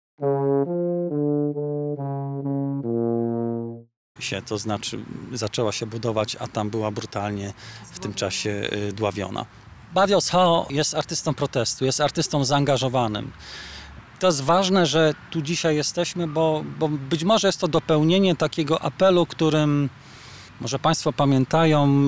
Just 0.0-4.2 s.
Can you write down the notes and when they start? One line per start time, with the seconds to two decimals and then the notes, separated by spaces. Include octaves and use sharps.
0.21 C#3
0.65 F3
1.09 D3
1.52 D3
1.96 C#3
2.41 C#3
2.84 A#2